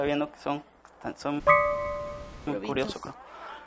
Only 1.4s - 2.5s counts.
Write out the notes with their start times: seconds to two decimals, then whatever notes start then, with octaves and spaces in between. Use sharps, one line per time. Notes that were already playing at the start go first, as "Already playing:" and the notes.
1.47 D5 C6 D6 D#6 B6 C#7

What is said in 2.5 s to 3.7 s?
muy curiosos.